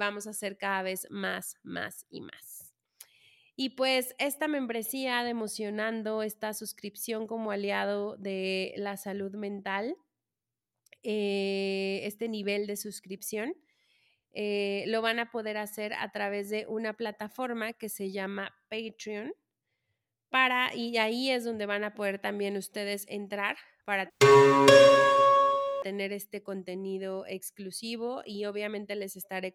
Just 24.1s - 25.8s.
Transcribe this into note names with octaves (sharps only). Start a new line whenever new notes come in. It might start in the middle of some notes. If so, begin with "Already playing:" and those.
C#3
C#5